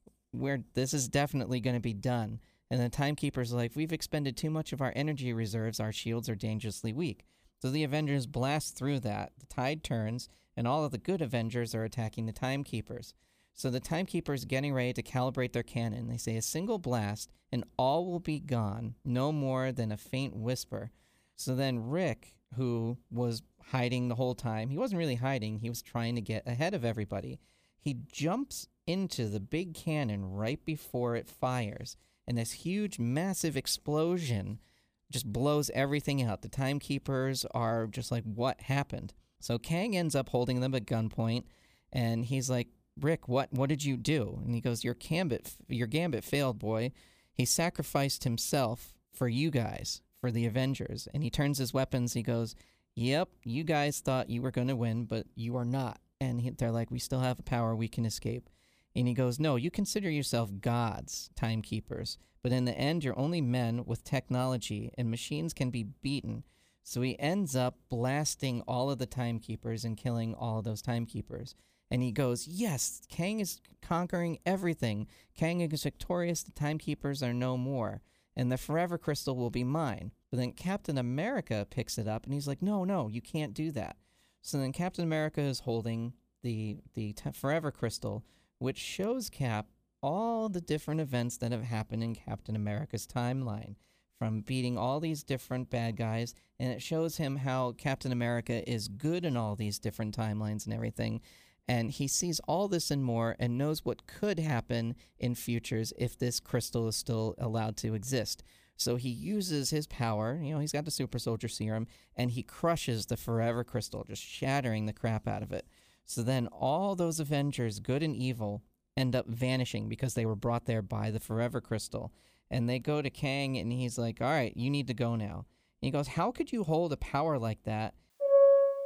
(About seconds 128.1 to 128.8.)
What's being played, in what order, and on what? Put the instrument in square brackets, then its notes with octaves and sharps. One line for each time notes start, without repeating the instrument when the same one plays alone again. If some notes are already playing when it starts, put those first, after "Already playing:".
[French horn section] C#5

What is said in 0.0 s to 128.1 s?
Where this is definitely going to be done. And the timekeepers like, We've expended too much of our energy reserves. Our shields are dangerously weak. So the Avengers blast through that. The tide turns, and all of the good Avengers are attacking the timekeepers. So the timekeepers getting ready to calibrate their cannon. They say a single blast and all will be gone, no more than a faint whisper. So then Rick, who was hiding the whole time, he wasn't really hiding, he was trying to get ahead of everybody. He jumps into the big cannon right before it fires, and this huge, massive explosion just blows everything out. The timekeepers are just like, what happened? So Kang ends up holding them at gunpoint, and he's like, Rick, what what did you do? And he goes, Your gambit your gambit failed, boy. He sacrificed himself for you guys, for the Avengers. And he turns his weapons, he goes, Yep, you guys thought you were gonna win, but you are not. And he, they're like, We still have power, we can escape. And he goes, No, you consider yourself gods, timekeepers. But in the end, you're only men with technology, and machines can be beaten. So he ends up blasting all of the timekeepers and killing all of those timekeepers and he goes, Yes, Kang is conquering everything. Kang is victorious, the timekeepers are no more, and the forever crystal will be mine. But then Captain America picks it up and he's like, No, no, you can't do that. So then Captain America is holding the the t- forever crystal, which shows Cap all the different events that have happened in Captain America's timeline from beating all these different bad guys, and it shows him how Captain America is good in all these different timelines and everything. And he sees all this and more and knows what could happen in futures if this crystal is still allowed to exist. So he uses his power, you know, he's got the super soldier serum, and he crushes the forever crystal, just shattering the crap out of it. So then all those Avengers, good and evil, end up vanishing because they were brought there by the forever crystal. And they go to Kang, and he's like, All right, you need to go now. And he goes, How could you hold a power like that,